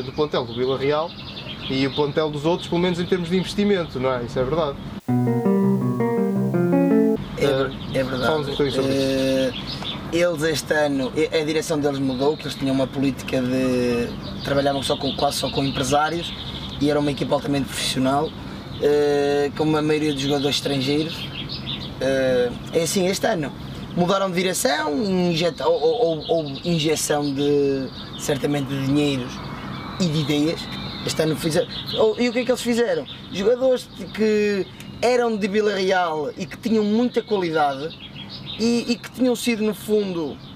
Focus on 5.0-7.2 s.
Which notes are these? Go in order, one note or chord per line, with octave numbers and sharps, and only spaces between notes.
B2
A#3
G3
C2
B2
A#3
G3
C2
F3
C#4
A3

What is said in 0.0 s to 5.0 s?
entre o plantel do Vila Real e o plantel dos outros, pelo menos em termos de investimento, não é? Isso é verdade.